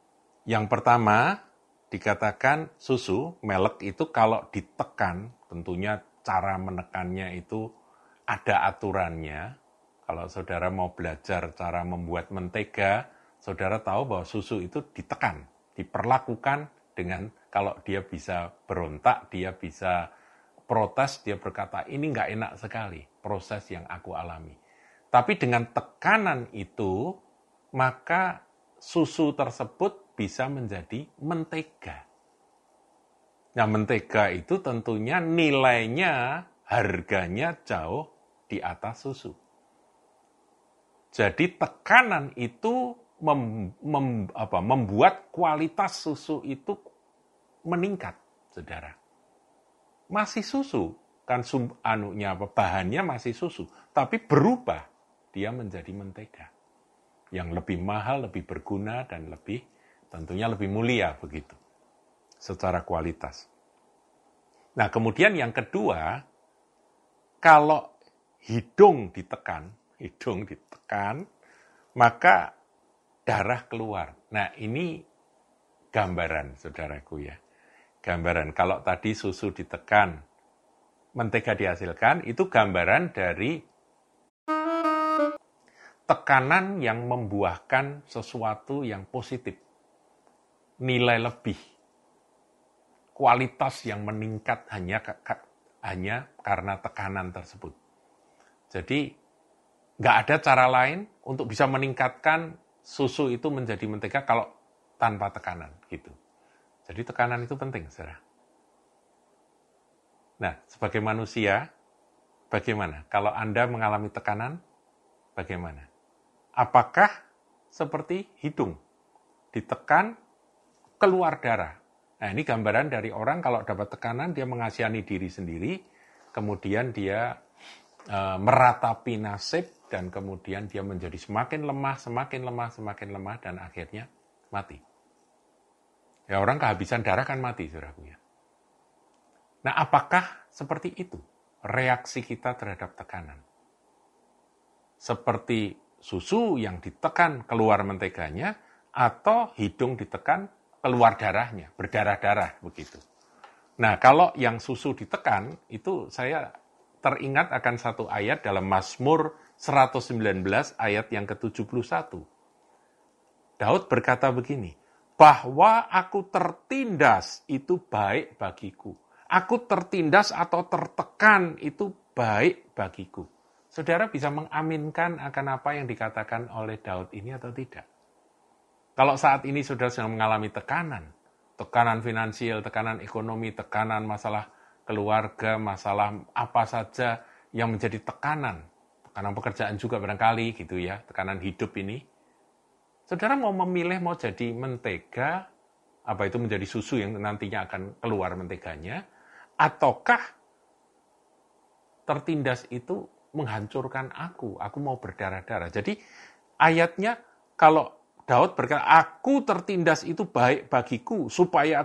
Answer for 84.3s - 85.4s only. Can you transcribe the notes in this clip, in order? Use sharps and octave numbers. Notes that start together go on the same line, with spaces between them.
D#4
E4
D#4
D4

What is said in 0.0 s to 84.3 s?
Yang pertama, dikatakan susu, melek itu kalau ditekan, tentunya cara menekannya itu ada aturannya. Kalau saudara mau belajar cara membuat mentega, saudara tahu bahwa susu itu ditekan, diperlakukan dengan kalau dia bisa berontak, dia bisa protes, dia berkata, ini nggak enak sekali proses yang aku alami. Tapi dengan tekanan itu, maka susu tersebut bisa menjadi mentega. Nah, mentega itu tentunya nilainya, harganya jauh di atas susu. Jadi tekanan itu mem, mem, apa, membuat kualitas susu itu meningkat, saudara. Masih susu, kan sum, anunya apa bahannya masih susu, tapi berubah dia menjadi mentega yang lebih mahal, lebih berguna, dan lebih tentunya lebih mulia begitu secara kualitas. Nah, kemudian yang kedua, kalau hidung ditekan, hidung ditekan, maka darah keluar. Nah, ini gambaran, saudaraku ya. Gambaran, kalau tadi susu ditekan, mentega dihasilkan, itu gambaran dari